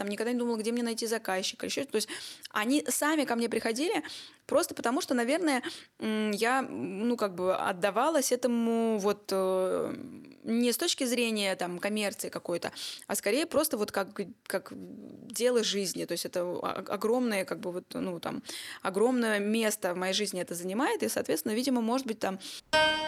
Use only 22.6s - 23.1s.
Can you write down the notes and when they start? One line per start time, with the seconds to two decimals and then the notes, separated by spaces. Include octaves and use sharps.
22.73 D#4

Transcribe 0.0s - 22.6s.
там никогда не думала, где мне найти заказчика, или еще То есть они сами ко мне приходили, Просто потому что, наверное, я, ну, как бы отдавалась этому вот э, не с точки зрения там коммерции какой-то, а скорее просто вот как, как дело жизни. То есть это огромное, как бы вот, ну, там, огромное место в моей жизни это занимает, и, соответственно, видимо, может быть, там